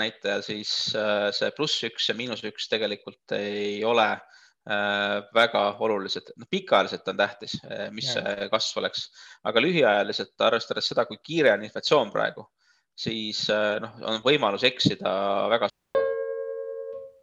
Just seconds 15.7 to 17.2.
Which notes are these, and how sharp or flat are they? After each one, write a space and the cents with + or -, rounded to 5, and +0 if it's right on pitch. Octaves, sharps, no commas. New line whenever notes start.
A#4 -40 C#5 -45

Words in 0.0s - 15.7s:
näitaja, siis äh, see pluss üks ja miinus üks tegelikult ei ole äh, väga olulised, noh, pikaajaliselt on tähtis, mis yeah. see kasv oleks, aga lühiajaliselt, arvestades seda, kui kiire on inflatsioon praegu, siis noh, on võimalus eksida väga